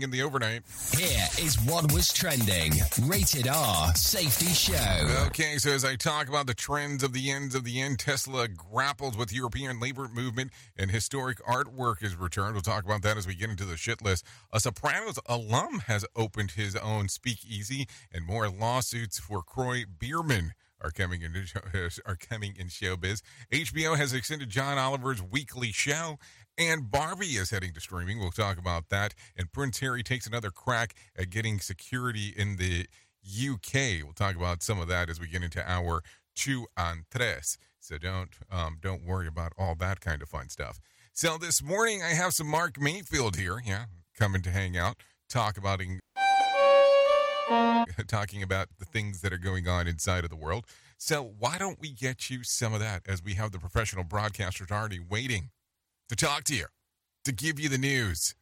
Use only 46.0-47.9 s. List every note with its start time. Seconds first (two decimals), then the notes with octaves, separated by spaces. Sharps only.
46.18 G5
46.55 C#5
47.07 D5
47.48 A#3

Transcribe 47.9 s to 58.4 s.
talking about the things that are going on inside of the world. So why don't we get you some of that as we have the professional broadcasters already waiting to talk to you, to give you the news.